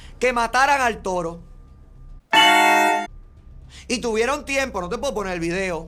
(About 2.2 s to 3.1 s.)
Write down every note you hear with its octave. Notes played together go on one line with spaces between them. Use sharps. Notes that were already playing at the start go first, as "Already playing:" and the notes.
G#3 D#4 F#4 F5 A5 C#7 F#7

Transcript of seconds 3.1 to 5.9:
Y tuvieron tiempo, no te puedo poner el video.